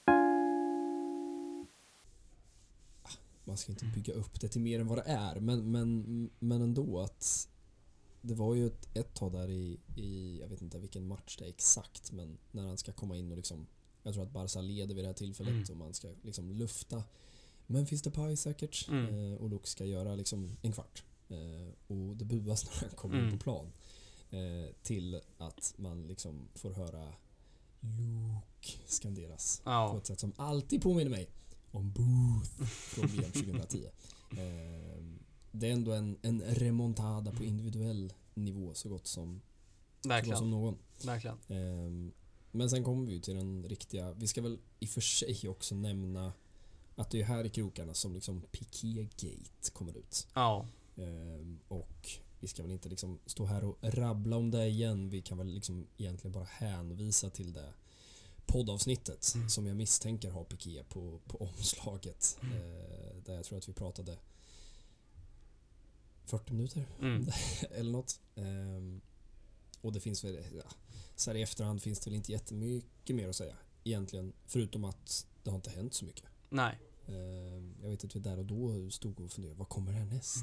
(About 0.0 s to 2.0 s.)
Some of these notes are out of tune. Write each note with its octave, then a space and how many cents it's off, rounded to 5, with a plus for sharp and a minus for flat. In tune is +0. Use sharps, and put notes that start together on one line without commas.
D4 -25 F4 +0 G#5 +0